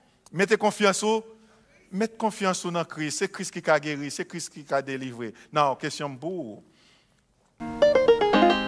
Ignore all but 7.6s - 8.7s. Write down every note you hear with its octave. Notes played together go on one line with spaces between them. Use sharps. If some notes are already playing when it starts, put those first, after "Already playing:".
Already playing: D#3 A#3
D5
C5
A#4
G#4
G#3 C4 D#4 G4
F4
G4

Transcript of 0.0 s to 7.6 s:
Mettez confiance au Mettez confiance dans Christ. C'est Christ qui a guéri, c'est Christ qui a délivré. Non, question pour